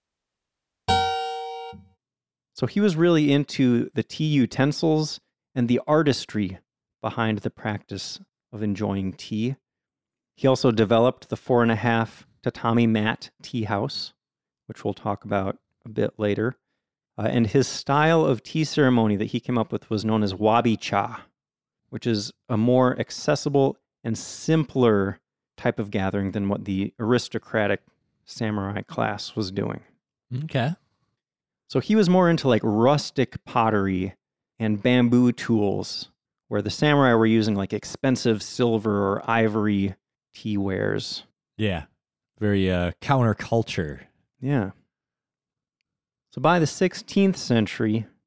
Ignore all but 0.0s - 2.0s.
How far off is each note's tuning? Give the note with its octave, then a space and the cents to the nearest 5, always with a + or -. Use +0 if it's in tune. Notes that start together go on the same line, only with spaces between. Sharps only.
A#4 +0 G5 -45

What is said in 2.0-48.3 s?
So he was really into the tea utensils and the artistry behind the practice of enjoying tea. He also developed the four and a half tatami mat tea house, which we'll talk about bit later. Uh, and his style of tea ceremony that he came up with was known as wabi cha, which is a more accessible and simpler type of gathering than what the aristocratic samurai class was doing. okay. So he was more into like rustic pottery and bamboo tools, where the samurai were using like expensive silver or ivory tea wares. Yeah. Very uh, counterculture. Yeah. So by the 16th century,